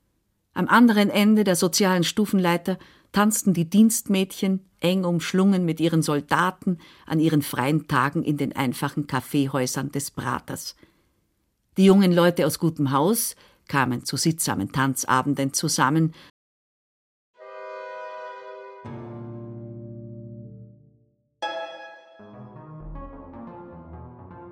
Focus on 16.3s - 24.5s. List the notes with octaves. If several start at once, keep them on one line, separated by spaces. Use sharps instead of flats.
G4 B4 C5 D#5
C2 A#2 D3
E5 G#5
G#2
B2
D#3
E1
C#4
F2
A#2
F3
E2
B2
F#2
F3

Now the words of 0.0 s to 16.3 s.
Am anderen Ende der sozialen Stufenleiter tanzten die Dienstmädchen, eng umschlungen mit ihren Soldaten, an ihren freien Tagen in den einfachen Kaffeehäusern des Praters. Die jungen Leute aus gutem Haus kamen zu sittsamen Tanzabenden zusammen,